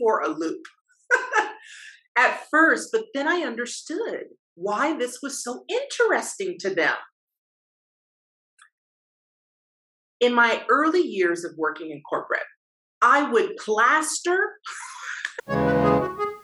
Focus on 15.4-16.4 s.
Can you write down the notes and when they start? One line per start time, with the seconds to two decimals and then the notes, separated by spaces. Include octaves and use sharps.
15.49 D#2 C#3 E3 G#3 C#5
15.66 B4
15.83 G#4
16.01 F#4
16.19 G#4